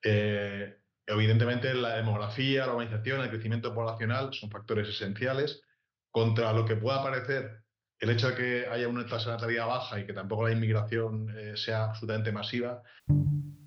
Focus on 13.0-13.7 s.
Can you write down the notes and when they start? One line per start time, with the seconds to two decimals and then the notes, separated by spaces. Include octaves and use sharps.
13.09 G2 D3
13.26 D3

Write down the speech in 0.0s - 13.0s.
Eh, evidentemente la demografía, la urbanización, el crecimiento poblacional son factores esenciales contra lo que pueda parecer el hecho de que haya una tasa de natalidad baja y que tampoco la inmigración eh, sea absolutamente masiva,